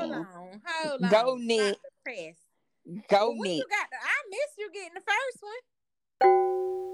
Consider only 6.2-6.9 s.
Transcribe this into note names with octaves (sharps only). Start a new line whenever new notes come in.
F#4 C5 G5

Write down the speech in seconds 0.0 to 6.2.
Hold on, hold on. Go, Stop Nick. the Press. Go When you Nick. got the, I missed you getting the first one.